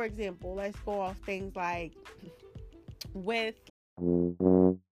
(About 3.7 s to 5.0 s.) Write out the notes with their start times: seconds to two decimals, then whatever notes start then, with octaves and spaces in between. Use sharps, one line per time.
3.99 F2
4.40 F#2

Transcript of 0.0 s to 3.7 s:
example, let's go off things like width,